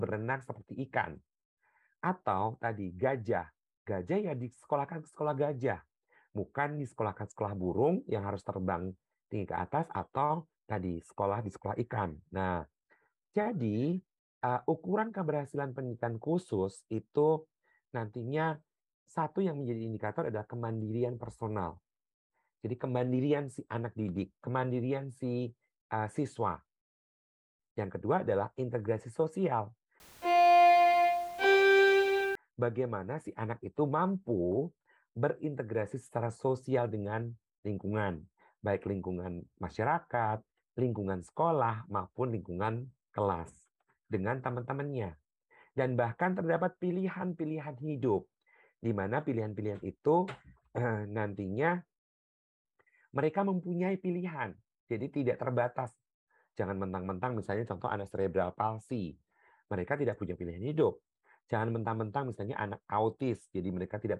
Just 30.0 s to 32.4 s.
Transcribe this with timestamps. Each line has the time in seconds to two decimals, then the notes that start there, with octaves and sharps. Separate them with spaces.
30.23 F4
31.40 G4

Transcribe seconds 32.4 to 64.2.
Bagaimana si anak itu mampu berintegrasi secara sosial dengan lingkungan, baik lingkungan masyarakat, lingkungan sekolah maupun lingkungan kelas dengan teman-temannya. Dan bahkan terdapat pilihan-pilihan hidup di mana pilihan-pilihan itu eh, nantinya mereka mempunyai pilihan. Jadi tidak terbatas. Jangan mentang-mentang misalnya contoh anak cerebral palsy. Mereka tidak punya pilihan hidup. Jangan mentang-mentang misalnya anak autis, jadi mereka tidak